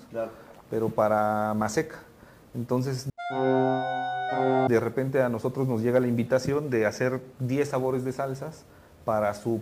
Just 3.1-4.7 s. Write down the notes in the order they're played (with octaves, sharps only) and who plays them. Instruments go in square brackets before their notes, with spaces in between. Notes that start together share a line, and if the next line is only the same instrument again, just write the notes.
[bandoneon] F5
[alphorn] C3 [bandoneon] F#5
[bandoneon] D#5
[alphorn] C3 [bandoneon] F5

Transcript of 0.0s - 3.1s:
Claro. pero para Maseca. Entonces,